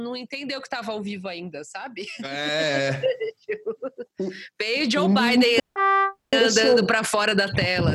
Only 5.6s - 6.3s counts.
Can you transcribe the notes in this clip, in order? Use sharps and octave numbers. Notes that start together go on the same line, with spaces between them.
G4